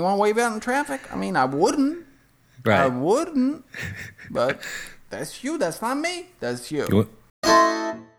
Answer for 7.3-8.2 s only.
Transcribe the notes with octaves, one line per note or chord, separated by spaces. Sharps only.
A3 C#4 E4 F#4 C5 D#5